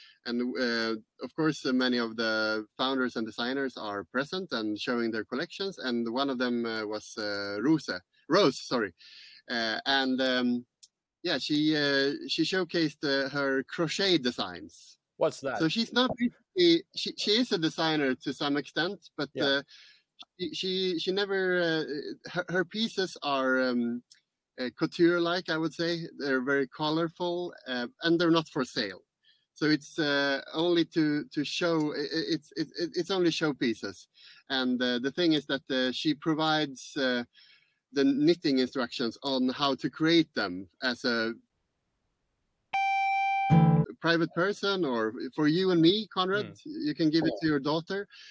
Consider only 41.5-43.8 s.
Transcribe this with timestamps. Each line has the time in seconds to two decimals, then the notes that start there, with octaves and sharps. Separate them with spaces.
42.74 G5
43.50 D2 D3 E3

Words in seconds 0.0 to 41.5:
And of course, many of the founders and designers are present and showing their collections. And one of them was Rose, Rose, sorry, and um, yeah, she uh, she showcased uh, her crochet designs. What's that? So she's not she she is a designer to some extent, but yeah. uh, she, she, she never uh, her, her, pieces are um, uh, couture like I would say. They're very colorful uh, and they're not for sale. So it's only to to show it's it, it's only show pieces, and the thing is that she provides the knitting instructions on how to create them as a